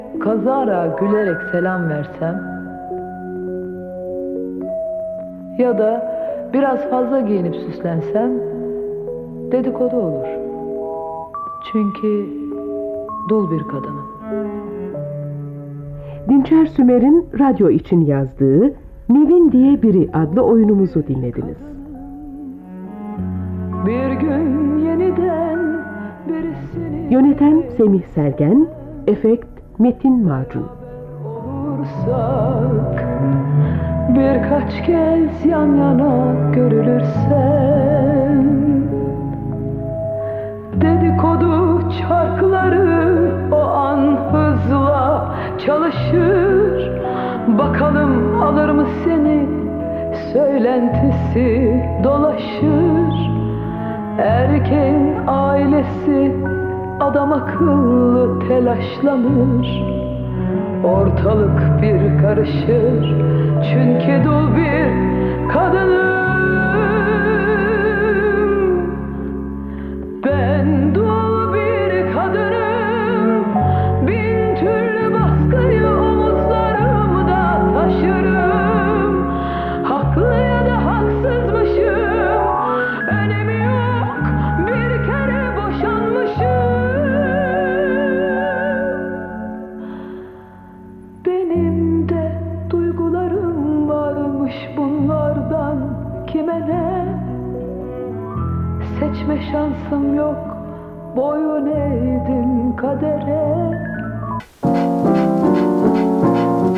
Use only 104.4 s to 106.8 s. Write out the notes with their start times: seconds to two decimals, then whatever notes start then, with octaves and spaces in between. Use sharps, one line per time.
104.63 F3 A#3 C#4
105.02 E3 G3 C4 E4 G4
105.42 F#3 A#3 D4 F4
105.82 F#3 A3 C#4 F#4
106.22 A#2 F3 A#3 C#4 F4
106.62 F#3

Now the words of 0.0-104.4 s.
kazara gülerek selam versem ya da biraz fazla giyinip süslensem dedikodu olur. Çünkü dul bir kadınım. Dinçer Sümer'in radyo için yazdığı Nevin diye biri adlı oyunumuzu dinlediniz. Bir gün yeniden birisini Yöneten Semih Sergen, efekt Metin Macun. olursak Birkaç kez yan yana görülürsen Dedikodu çarkları o an hızla çalışır Bakalım alır mı seni söylentisi dolaşır Erkeğin ailesi adam akıllı telaşlanır. Ortalık bir karışır. Çünkü dul bir kadınım kadere.